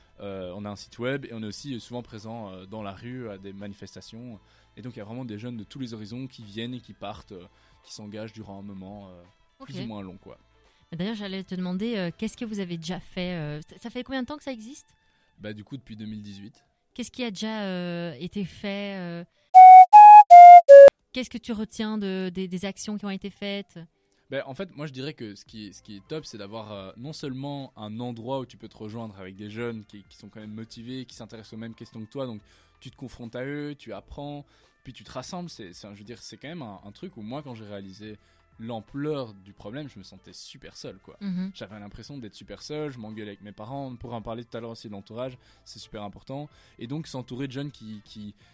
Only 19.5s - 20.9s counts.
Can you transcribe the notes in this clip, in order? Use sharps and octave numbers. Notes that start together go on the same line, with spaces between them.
F#5
G#5
F5
C#5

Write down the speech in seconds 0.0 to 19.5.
euh, on a un site web et on est aussi souvent présent dans la rue à des manifestations. Et donc il y a vraiment des jeunes de tous les horizons qui viennent et qui partent, qui s'engagent durant un moment plus ou moins long quoi. D'ailleurs, j'allais te demander qu'est-ce que vous avez déjà fait ça- fait combien de temps que ça existe? Bah du coup depuis 2018. Qu'est-ce qui a déjà été fait